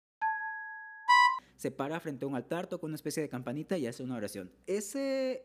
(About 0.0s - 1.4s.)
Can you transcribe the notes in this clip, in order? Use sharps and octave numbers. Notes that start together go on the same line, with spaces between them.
A5 G#6
B5 C6